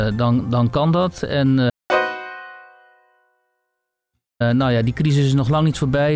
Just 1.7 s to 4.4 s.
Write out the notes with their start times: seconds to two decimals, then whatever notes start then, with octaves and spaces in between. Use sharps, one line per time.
1.90 F#4 B4 C5 D#5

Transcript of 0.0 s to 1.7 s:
dan, dan kan dat. En